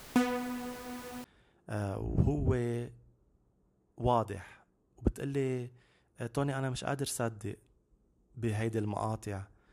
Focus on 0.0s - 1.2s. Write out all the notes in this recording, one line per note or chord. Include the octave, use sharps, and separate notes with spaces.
B3